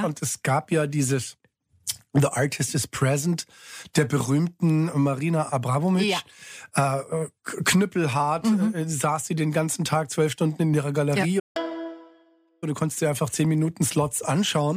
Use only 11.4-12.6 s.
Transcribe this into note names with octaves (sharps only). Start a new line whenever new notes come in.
E4 B4 E5